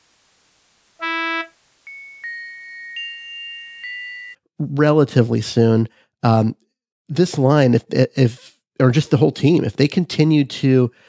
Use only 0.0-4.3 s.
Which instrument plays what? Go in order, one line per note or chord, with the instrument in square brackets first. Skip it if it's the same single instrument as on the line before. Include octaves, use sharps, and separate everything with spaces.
[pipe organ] E4
[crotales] C#7
A#6
F7
B6